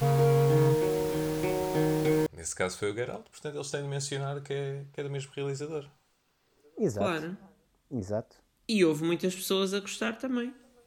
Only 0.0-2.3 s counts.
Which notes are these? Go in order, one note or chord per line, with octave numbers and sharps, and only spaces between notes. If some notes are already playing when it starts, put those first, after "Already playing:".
Already playing: C#3 A#3
A#4
D#3
F#3
D#3
F#3
D#3
D#3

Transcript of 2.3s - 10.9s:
Nesse caso foi o Geralt, portanto eles têm de mencionar que é, que é do mesmo realizador. Exato. claro. Exato. E houve muitas pessoas a gostar também.